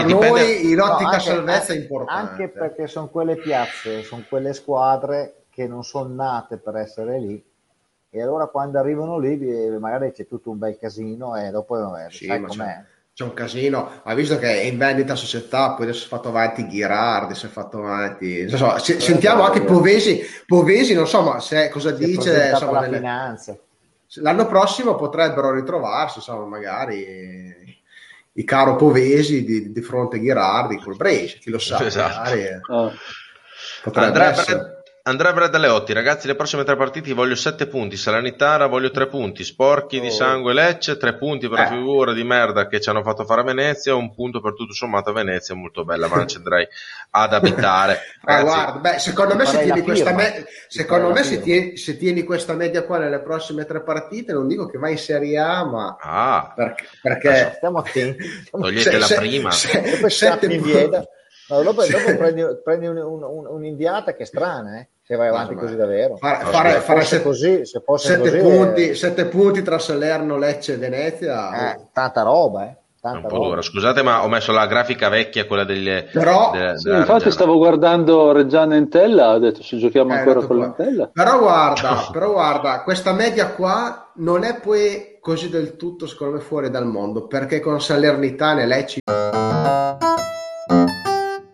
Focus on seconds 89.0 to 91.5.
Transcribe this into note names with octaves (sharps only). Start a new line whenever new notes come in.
G#2
A2
D#2
C#3
E4
E5
F2
A5
G4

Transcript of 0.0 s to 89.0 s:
sì, noi in ottica no, salvezza è importante. Anche perché sono quelle piazze, sono quelle squadre che non sono nate per essere lì e allora quando arrivano lì magari c'è tutto un bel casino e dopo eh, sì, sai com'è. C'è, c'è, un casino, ha visto che è in vendita società, poi adesso si è fatto avanti Ghirardi, si è fatto avanti... So, se, sentiamo anche Povesi, Povesi, non so ma se, cosa si dice... Insomma, la nelle... finanza l'anno prossimo potrebbero ritrovarsi, insomma, magari i caro Povesi di, di fronte a Ghirardi col Brescia, chi lo sa. Esatto. Magari, oh. Andrea, Andrea Bradaleotti, ragazzi, le prossime tre partite voglio sette punti. Salernitana voglio tre punti. Sporchi oh. di sangue Lecce, tre punti per eh. la figura di merda che ci hanno fatto fare a Venezia. Un punto per tutto sommato a Venezia, molto bella, ma non ci andrei ad abitare. ah, guarda, beh, secondo me, se tieni, questa, me- secondo me se, tieni, se tieni, questa media qua nelle prossime tre partite, non dico che vai in Serie A, ma ah. perché, perché... stiamo attenti. Togliete se, la se, prima. Se, sette punti. Ma dopo, dopo prendi, prendi un, un, un'inviata che è strana, eh? Se vai avanti così davvero. Fare, fare, fare se così, se sette, così punti, è... sette punti tra Salerno, Lecce e Venezia. Eh, tanta roba, eh. Tanta roba. Scusate, ma ho messo la grafica vecchia, quella degli. Però, delle, sì, infatti, stavo guardando Reggiana Entella. Ho detto se giochiamo eh, ancora con l'Entella. Però guarda, però guarda, questa media qua non è poi così del tutto, secondo me, fuori dal mondo. Perché con Salernitana e Lecce